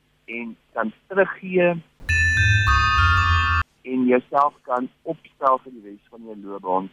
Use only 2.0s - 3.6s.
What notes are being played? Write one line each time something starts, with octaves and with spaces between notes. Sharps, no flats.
E2 A6 D#7 E7
G#2 G6
C#2 C#6 D#6 G6
F2 F6
E2 D6